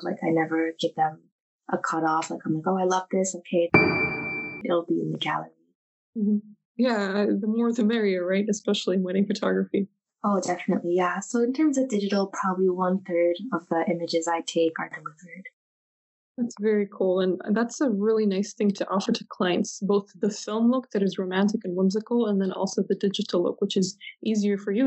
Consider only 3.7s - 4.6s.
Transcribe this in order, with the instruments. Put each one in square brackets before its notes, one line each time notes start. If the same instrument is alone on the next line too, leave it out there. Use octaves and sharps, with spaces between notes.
[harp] D7